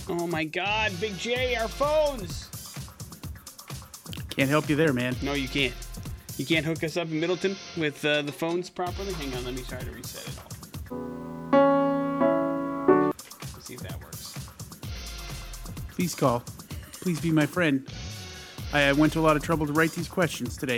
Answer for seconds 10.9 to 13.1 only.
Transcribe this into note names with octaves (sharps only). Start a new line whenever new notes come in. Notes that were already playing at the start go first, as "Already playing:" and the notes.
Already playing: E2 C#3 F#3 B3
C#4
C#4 E4
D3 F#3 D4 F#4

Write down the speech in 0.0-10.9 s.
Oh my God, Big J, our phones. Can't help you there, man. No, you can't. You can't hook us up in Middleton with uh, the phones properly. Hang on, let me try to reset it all.